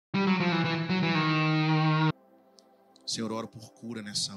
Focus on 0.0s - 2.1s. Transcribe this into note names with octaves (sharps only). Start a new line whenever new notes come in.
G3
F#3
F3
E3
E3
F#3
E3
D#3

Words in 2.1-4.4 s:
Senhor, oro por cura nessa